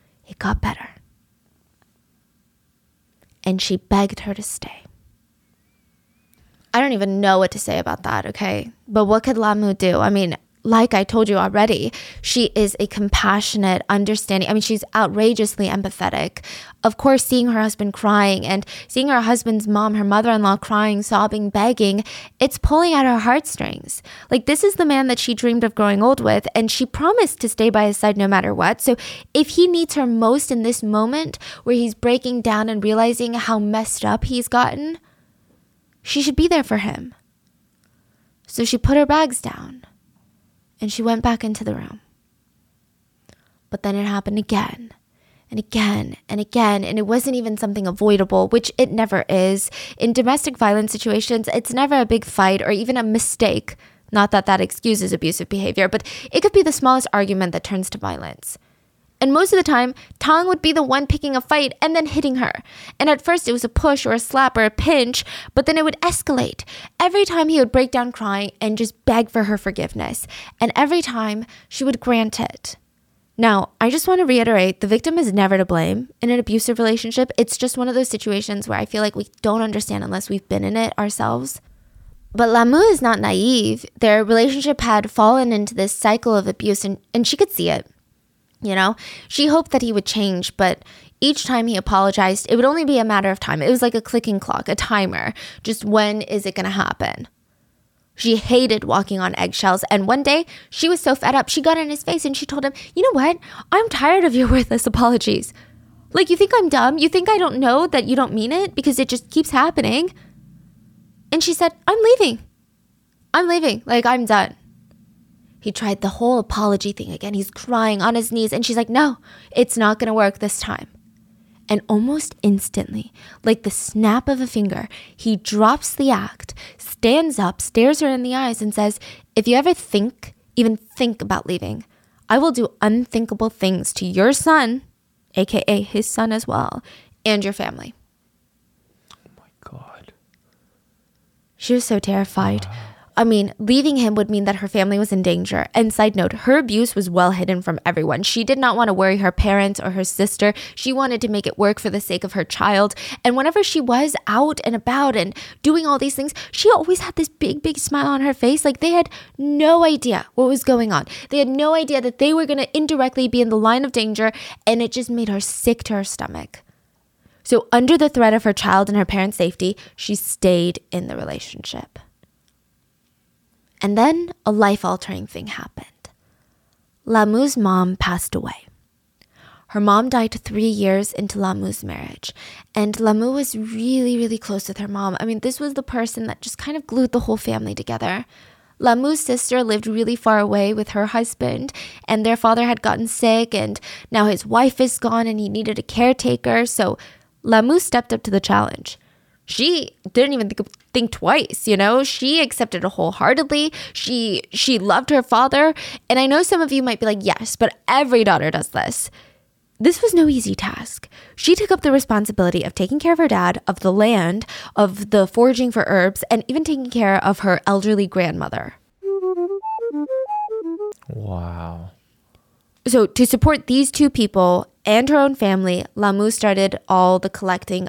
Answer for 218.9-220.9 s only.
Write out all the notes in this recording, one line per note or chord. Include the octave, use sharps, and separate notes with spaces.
G4
F#4
F4
G4
A5
A#4
D4
C5
G#5
A4
E4
G#4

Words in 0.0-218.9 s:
it got better. And she begged her to stay. I don't even know what to say about that, okay? But what could Lamu do? I mean, like I told you already, she is a compassionate, understanding. I mean, she's outrageously empathetic. Of course, seeing her husband crying and seeing her husband's mom, her mother in law, crying, sobbing, begging, it's pulling at her heartstrings. Like, this is the man that she dreamed of growing old with, and she promised to stay by his side no matter what. So, if he needs her most in this moment where he's breaking down and realizing how messed up he's gotten, she should be there for him. So, she put her bags down and she went back into the room. But then it happened again and again and again, and it wasn't even something avoidable, which it never is. In domestic violence situations, it's never a big fight or even a mistake. Not that that excuses abusive behavior, but it could be the smallest argument that turns to violence. And most of the time, Tong would be the one picking a fight and then hitting her. And at first, it was a push or a slap or a pinch, but then it would escalate. Every time he would break down crying and just beg for her forgiveness. And every time, she would grant it. Now, I just want to reiterate the victim is never to blame in an abusive relationship. It's just one of those situations where I feel like we don't understand unless we've been in it ourselves. But Lamu is not naive. Their relationship had fallen into this cycle of abuse, and, and she could see it. You know, she hoped that he would change, but each time he apologized, it would only be a matter of time. It was like a clicking clock, a timer. Just when is it going to happen? She hated walking on eggshells, and one day she was so fed up, she got in his face and she told him, You know what? I'm tired of your worthless apologies. Like, you think I'm dumb? You think I don't know that you don't mean it because it just keeps happening? And she said, I'm leaving. I'm leaving. Like, I'm done. He tried the whole apology thing again. He's crying on his knees, and she's like, No, it's not gonna work this time. And almost instantly, like the snap of a finger, he drops the act, stands up, stares her in the eyes, and says, If you ever think, even think about leaving, I will do unthinkable things to your son, aka his son as well, and your family. Oh my God. She was so terrified. I mean, leaving him would mean that her family was in danger. And side note, her abuse was well hidden from everyone. She did not want to worry her parents or her sister. She wanted to make it work for the sake of her child. And whenever she was out and about and doing all these things, she always had this big, big smile on her face. Like they had no idea what was going on. They had no idea that they were going to indirectly be in the line of danger. And it just made her sick to her stomach. So, under the threat of her child and her parents' safety, she stayed in the relationship. And then a life altering thing happened. Lamu's mom passed away. Her mom died three years into Lamu's marriage, and Lamu was really, really close with her mom. I mean, this was the person that just kind of glued the whole family together. Lamu's sister lived really far away with her husband, and their father had gotten sick, and now his wife is gone, and he needed a caretaker. So Lamu stepped up to the challenge. She didn't even think, think twice, you know. She accepted it wholeheartedly. She she loved her father, and I know some of you might be like, "Yes, but every daughter does this." This was no easy task. She took up the responsibility of taking care of her dad, of the land, of the foraging for herbs, and even taking care of her elderly grandmother.